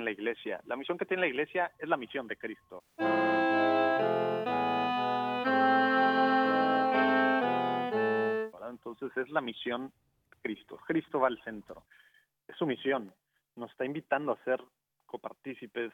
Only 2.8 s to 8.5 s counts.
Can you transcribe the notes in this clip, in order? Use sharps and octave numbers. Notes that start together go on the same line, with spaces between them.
A2 F3 G#3 C4 E4
G#2 G#3
C3 F3 G#3 A3
A2 E3 G#3 B3
B2 G#3
A2 G#3 A3 C4
C3 F3 G#3
G#2 E3 G#3
G#2 G#3 A3 C4
C3 F3 G#3 B3
A2 G#3 A3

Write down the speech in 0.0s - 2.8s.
la iglesia. La misión que tiene la iglesia es la misión de Cristo,